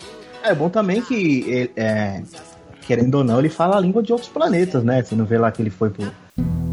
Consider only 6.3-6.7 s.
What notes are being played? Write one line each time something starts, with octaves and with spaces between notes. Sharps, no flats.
E1 E2 B2 B3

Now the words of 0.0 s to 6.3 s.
É bom também que, ele- é, querendo ou não, ele fala a língua de outros planetas, né? Você não vê lá que ele foi pro,